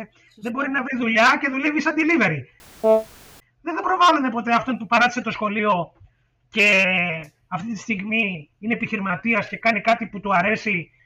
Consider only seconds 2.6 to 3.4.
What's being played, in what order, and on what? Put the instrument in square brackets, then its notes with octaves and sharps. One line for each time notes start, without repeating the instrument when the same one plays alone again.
[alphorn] A3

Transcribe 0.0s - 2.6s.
δεν μπορεί να βρει δουλειά και δουλεύει σαν delivery.